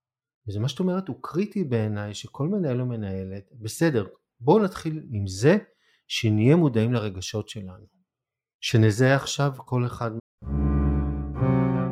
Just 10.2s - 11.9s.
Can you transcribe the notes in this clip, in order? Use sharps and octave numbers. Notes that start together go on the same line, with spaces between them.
C#2 D3
C3 F#3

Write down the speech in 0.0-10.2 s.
וזה מה שאת אומרת הוא קריטי בעיניי שכל מנהל או מנהלת, בסדר, בואו נתחיל עם זה שנהיה מודעים לרגשות שלנו. שנזהה עכשיו כל אחד,